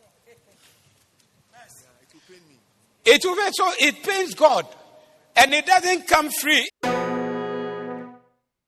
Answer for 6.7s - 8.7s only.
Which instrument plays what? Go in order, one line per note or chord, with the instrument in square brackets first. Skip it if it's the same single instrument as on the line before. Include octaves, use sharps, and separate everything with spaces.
[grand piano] B2 [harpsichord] F3 [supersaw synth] B3 [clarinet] G#4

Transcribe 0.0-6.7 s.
It will be, so it pains God. And it doesn't come free.